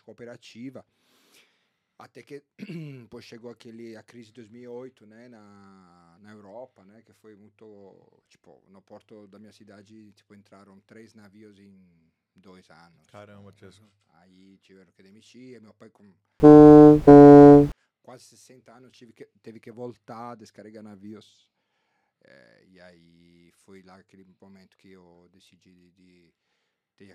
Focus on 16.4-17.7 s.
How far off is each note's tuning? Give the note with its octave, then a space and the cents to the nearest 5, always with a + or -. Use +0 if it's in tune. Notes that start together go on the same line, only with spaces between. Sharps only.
D3 +35
D3 -35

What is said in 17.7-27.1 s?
quase 60 anos, tive que, teve que voltar a descarregar navios. É, e aí foi lá aquele momento que eu decidi de, de tinha